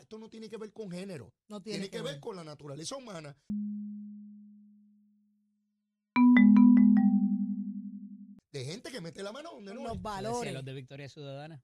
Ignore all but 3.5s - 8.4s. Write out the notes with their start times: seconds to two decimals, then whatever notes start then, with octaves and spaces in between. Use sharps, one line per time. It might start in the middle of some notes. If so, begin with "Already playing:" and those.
Already playing: G#3
6.16 B3
6.37 G#3
6.57 B3
6.77 G#3
6.97 G3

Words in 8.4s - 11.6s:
de gente que mete la mano donde no Los es. valores. Decía los de Victoria Ciudadana.